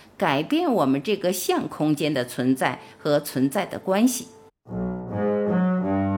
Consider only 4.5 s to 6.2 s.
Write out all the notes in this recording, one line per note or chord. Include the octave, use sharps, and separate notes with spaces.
B1
G#2
F#3
G2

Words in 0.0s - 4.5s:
改变我们这个像空间的存在和存在的关系。